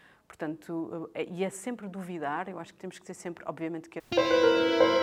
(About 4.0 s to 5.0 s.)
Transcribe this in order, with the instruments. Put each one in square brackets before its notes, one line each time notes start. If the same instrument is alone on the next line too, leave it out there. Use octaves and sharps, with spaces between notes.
[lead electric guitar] F4
[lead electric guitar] E4 [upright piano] C5
[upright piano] B4
A#4
B4
C5